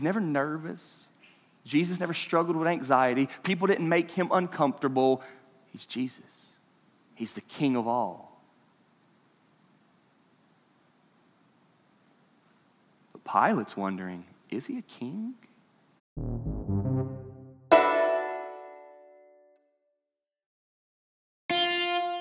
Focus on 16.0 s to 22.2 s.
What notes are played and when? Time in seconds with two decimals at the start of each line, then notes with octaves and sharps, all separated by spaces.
16.17 D#1
16.46 G#1
16.68 G2
16.85 C3
17.72 D4 F#4 A4 B4 E5
21.51 F4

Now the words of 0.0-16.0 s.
never nervous. Jesus never struggled with anxiety. People didn't make him uncomfortable. He's Jesus, He's the King of all. But Pilate's wondering, is he a king?